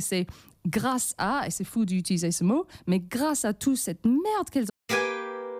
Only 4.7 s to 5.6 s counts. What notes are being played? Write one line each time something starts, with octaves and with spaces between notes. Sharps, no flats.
A#3 G4 B4 G5 G#5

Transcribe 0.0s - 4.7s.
c'est grâce à, et c'est fou d'utiliser ce mot, mais grâce à toute cette merde qu'elles